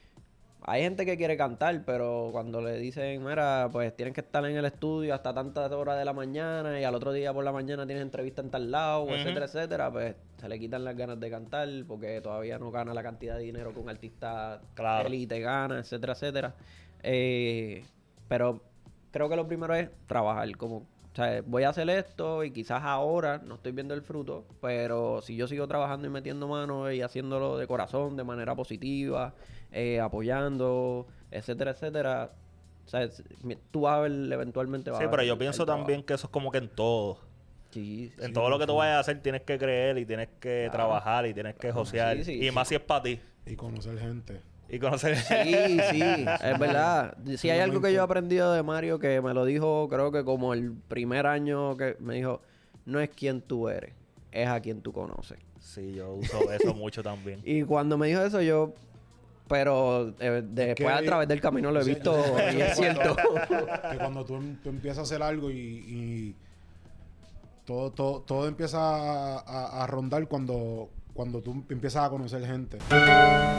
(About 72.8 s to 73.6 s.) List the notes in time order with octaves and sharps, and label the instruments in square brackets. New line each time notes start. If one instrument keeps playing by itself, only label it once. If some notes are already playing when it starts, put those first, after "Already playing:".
[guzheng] D3 [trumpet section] F#5
[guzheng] G#3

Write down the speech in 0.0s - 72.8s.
hay gente que quiere cantar, pero cuando le dicen, mira, pues tienes que estar en el estudio hasta tantas horas de la mañana y al otro día por la mañana tienes entrevista en tal lado, etcétera, etcétera, pues se le quitan las ganas de cantar porque todavía no gana la cantidad de dinero que un artista Claro. gana, etcétera, etcétera. Eh, pero creo que lo primero es trabajar, como, o sea, voy a hacer esto y quizás ahora no estoy viendo el fruto, pero si yo sigo trabajando y metiendo mano y haciéndolo de corazón, de manera positiva, eh, apoyando, etcétera, etcétera, o sea, tú vas a ver eventualmente vas Sí, a pero ver yo el- pienso el trabajo. también que eso es como que en todo. Sí, En todo lo que tú vayas a hacer tienes que creer y tienes que Claro. trabajar y tienes que josear. Sí, sí, y sí. más si es para ti. Y conocer gente. Y conocer... Sí, sí, es verdad. Si hay algo que yo he aprendido de Mario que me lo dijo, creo que como el primer año que me dijo, no es quien tú eres, es a quien tú conoces. sí, yo uso eso mucho también. Y cuando me dijo eso, yo, pero eh, después a través del camino lo he visto y es cierto. que cuando tú, tú empiezas a hacer algo y, y todo, todo, todo empieza a, a- a rondar cuando, cuando tú empiezas a conocer gente.